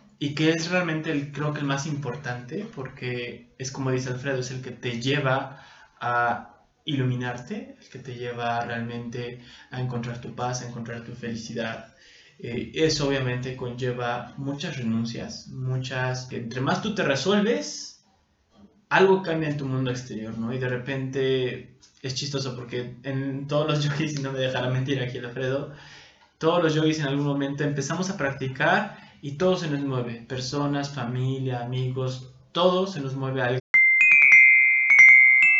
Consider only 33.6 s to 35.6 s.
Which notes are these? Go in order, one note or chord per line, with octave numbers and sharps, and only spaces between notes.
C7
D#7
D7
C#7
C7
C#7
C7
C#7
E7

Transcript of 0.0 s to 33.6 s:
y que es realmente el, creo que el más importante porque es como dice Alfredo, es el que te lleva a iluminarte, el que te lleva realmente a encontrar tu paz, a encontrar tu felicidad. Eh, eso obviamente conlleva muchas renuncias, muchas que entre más tú te resuelves, algo cambia en tu mundo exterior, ¿no? Y de repente es chistoso porque en todos los yogis, y no me dejará mentir aquí Alfredo, todos los yogis en algún momento empezamos a practicar y todo se nos mueve, personas, familia, amigos, todo se nos mueve al